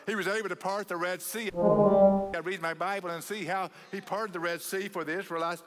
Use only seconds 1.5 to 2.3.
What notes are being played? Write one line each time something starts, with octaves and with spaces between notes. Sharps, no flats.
F3
G#3
D#3
G#3
G3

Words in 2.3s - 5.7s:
I read my Bible and see how he parted the Red Sea for the Israelites